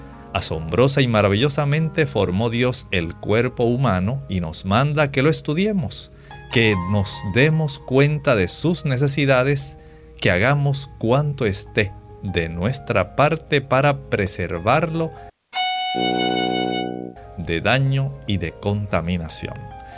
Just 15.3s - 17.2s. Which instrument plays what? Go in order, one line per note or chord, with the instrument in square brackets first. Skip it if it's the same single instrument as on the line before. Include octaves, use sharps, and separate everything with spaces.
[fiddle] F#5
[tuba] B1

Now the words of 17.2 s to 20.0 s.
de daño y de contaminación.